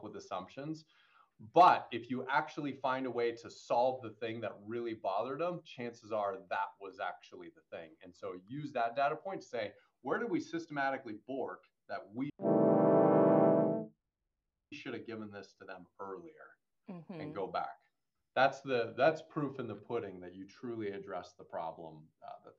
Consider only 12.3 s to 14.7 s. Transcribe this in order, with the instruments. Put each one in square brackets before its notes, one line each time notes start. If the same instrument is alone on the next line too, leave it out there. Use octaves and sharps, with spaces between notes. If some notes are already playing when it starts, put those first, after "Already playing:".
[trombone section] A2 C3 D#3 E3 G3 A3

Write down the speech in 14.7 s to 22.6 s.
should have given this to them earlier mm-hmm. and go back? That's the that's proof in the pudding that you truly address the problem uh, that